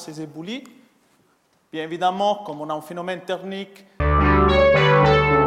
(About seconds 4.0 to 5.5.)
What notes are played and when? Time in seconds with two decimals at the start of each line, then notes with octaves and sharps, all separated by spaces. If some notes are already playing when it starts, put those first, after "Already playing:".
Already playing: D2 D5
4.18 D3 G3
4.46 D2 C#5
4.74 D3 G3 B4
5.03 D2 A4
5.30 C#3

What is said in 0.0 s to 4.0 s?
ces éboulis. Bien évidemment, comme on a un phénomène thermique,